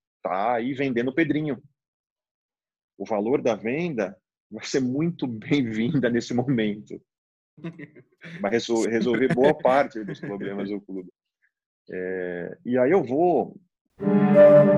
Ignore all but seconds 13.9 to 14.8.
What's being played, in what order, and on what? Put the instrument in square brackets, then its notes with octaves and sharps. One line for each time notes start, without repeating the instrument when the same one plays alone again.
[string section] D3 G3 G#3
[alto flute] D5